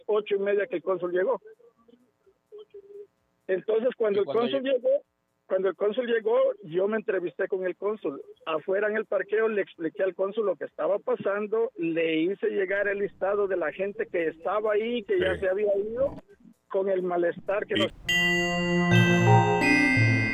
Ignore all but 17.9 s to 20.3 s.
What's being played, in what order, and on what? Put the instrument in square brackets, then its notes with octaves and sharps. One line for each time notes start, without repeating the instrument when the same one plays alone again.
[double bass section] F3 [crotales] B6 F7 G7
[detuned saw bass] A#2 [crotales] G6 E7 G7
[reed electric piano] G#4 G5 A#5
[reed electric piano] C4 [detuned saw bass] D4 [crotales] B6 C7 D#7
[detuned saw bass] A2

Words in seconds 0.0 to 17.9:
ocho y media que el cónsul llegó. Entonces cuando ¿Y el cónsul llegó, cuando el cónsul llegó, yo me entrevisté con el cónsul. Afuera en el parqueo le expliqué al cónsul lo que estaba pasando, le hice llegar el listado de la gente que estaba ahí, que ya se había ido, con el malestar que ¿Y nos